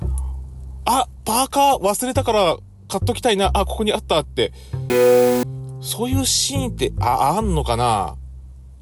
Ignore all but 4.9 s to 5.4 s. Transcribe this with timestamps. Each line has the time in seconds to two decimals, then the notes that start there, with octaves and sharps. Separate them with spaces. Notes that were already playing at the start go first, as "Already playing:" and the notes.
Already playing: B2 B3